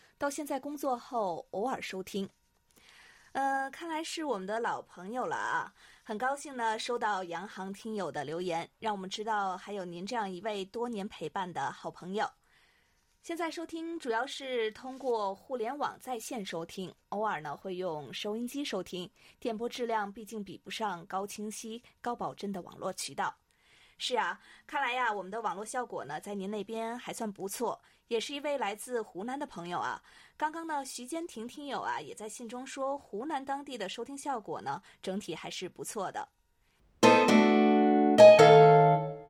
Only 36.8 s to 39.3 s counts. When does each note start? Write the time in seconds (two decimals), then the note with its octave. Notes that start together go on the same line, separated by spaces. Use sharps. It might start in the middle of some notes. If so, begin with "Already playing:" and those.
37.03 B3 D#4 A4 C5
37.28 A3 D4 F#4
38.18 D#5 G#5
38.39 D#3 A4 C#5 F5